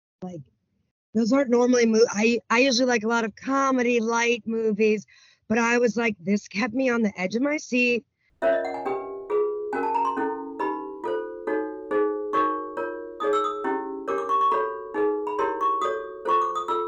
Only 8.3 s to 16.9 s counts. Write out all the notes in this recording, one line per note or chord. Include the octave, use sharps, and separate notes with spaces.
C#4 F4 A#4 C#5 E5
D#5
F#5
G#5
D4 G4 B4 G5
F4 G#4 B4
C#4 F#4 A#4 G#5
A5
A#5
C6
C#4 E4 A4
D#4 G4 B4 B5
F4 A4 C5
D#4 F#4 A4 C#5
D#4 G#4 C5
D#4 F#4 A#4 C#5 C#6
F4 A#4 C#5
D#4 G#4 C#5 D#6
E6
D#6
C#4 E4 G4
D4 G4 A#4 C#5 D6
D6
C#6
C#6
F#4 A4 C#5 B5
D#4 G#4 B4
B5
E4 G4 A#4 C#5 C6
C#6
F#4 A4 C#5 D#6
F4 A4 C5 C#6
D6
D#6
F4 A4 E6